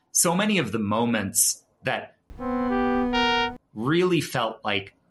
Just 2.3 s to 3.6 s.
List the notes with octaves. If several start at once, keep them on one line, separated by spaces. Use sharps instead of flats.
B3 C4
G4
A#4 F#5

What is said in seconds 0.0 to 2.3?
so many of the moments that